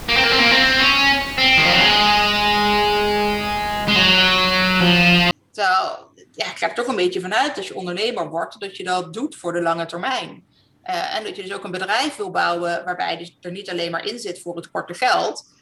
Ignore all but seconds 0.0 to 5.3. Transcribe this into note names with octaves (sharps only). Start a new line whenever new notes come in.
A#3
C4
A#3
C4
A#3
C4
C#4
C4
D#3
F3
F#3
G#3
G#3
F#3
F3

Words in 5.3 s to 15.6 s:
Terwijl, ja, ik ga er toch een beetje vanuit als je ondernemer wordt, dat je dat doet voor de lange termijn. Uh, en dat je dus ook een bedrijf wil bouwen waarbij dus er niet alleen maar in zit voor het korte geld,